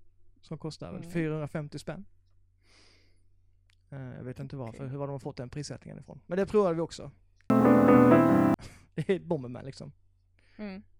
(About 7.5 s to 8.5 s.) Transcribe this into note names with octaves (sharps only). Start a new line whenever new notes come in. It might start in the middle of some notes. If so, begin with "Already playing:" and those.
Already playing: B2 A3 C4
E2
B3 D4
E2
B3 D4
B2
E3 C4 E4
G2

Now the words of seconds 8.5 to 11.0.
det är ett Bomberman liksom. Mm.